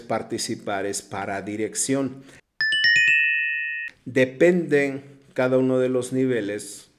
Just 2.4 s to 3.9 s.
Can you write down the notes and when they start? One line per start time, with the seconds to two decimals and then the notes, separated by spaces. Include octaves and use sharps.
2.61 A6
2.72 F#7
2.84 A#6
2.96 D#7
3.08 E7